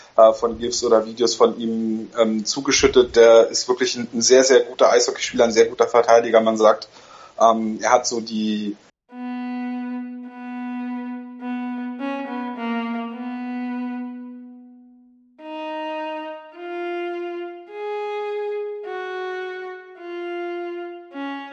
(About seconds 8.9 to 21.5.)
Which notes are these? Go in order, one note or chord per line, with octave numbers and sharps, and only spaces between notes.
B3
B3
B3
C#4
B3
A#3
B3
D#4
F4
G#4
F#4
F4
C#4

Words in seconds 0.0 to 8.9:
äh, von GIFs oder Videos von ihm ähm, zugeschüttet. Der ist wirklich ein, ein sehr, sehr guter Eishockeyspieler, ein sehr guter Verteidiger. Man sagt, ähm, er hat so die